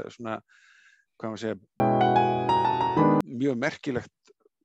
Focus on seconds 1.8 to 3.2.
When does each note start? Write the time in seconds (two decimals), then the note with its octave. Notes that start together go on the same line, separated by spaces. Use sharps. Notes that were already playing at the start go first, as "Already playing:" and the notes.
Already playing: B2 G#3 C#4 E4 G5
2.01 F#5
2.16 G#5
2.49 A#5
2.65 A5
2.81 A#5
2.97 D#3 G#3 B3 D4 B5